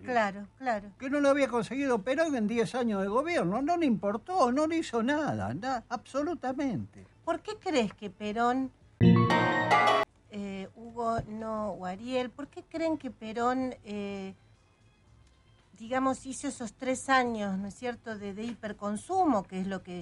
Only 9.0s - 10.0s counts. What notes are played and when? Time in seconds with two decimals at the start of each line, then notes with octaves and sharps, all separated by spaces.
9.01 A#2 F3 A#3
9.16 C#6
9.30 F3 F#3 D#4 A#6
9.52 A#6
9.71 G#4 F5 F#5 D6 B6
9.87 C#3 G#3 F#4 E5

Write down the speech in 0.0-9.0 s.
Claro, claro. Que no lo había conseguido Perón en 10 años de gobierno. No le importó, no le hizo nada, nada absolutamente. ¿Por qué crees que Perón,